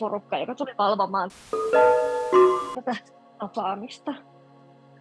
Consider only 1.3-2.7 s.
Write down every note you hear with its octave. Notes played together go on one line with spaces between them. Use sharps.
A4
B4 D#5 A5
F#4 C6 D6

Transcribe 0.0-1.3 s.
porukka, joka tuli valvomaan